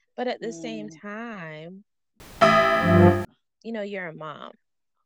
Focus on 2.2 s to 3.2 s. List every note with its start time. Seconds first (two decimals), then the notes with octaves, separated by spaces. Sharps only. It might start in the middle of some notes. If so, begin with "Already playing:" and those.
2.41 A1 E5 D#6
2.81 G2 F3